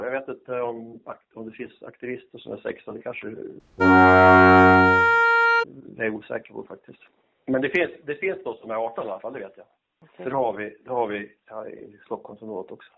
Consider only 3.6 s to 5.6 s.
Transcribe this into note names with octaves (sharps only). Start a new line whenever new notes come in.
F#2 A#4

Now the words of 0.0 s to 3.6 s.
Jag vet inte om, om det finns aktivister som är 16, det kanske